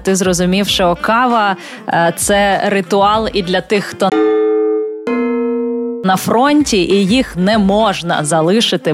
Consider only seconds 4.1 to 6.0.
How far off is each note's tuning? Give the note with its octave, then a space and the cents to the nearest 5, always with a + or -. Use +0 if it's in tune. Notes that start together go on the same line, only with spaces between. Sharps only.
D#4 +40 A4 -35 G5 -40
B3 +0 A#4 +0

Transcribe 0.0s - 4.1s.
ти зрозумів, що кава е, це ритуал і для тих, хто